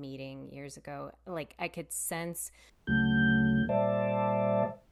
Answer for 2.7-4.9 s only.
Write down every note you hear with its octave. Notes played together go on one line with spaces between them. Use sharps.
D2 C#3 F#3 A3 G6
A#2 G3 C5 D5 E5 A5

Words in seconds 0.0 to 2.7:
meeting years ago, like I could sense